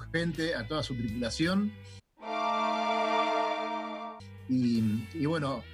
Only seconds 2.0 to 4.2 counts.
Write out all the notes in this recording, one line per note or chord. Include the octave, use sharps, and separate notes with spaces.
A3 D#4 F5 D6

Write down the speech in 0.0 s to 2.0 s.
gente, a toda su tripulación.